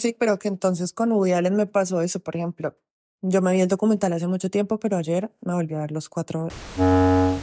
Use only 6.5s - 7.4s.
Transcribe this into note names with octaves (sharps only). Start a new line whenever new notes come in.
F#2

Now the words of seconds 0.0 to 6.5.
sí, pero que entonces con Woody Allen me pasó eso, por ejemplo. Yo me vi el documental hace mucho tiempo, pero ayer me volví a ver los cuatro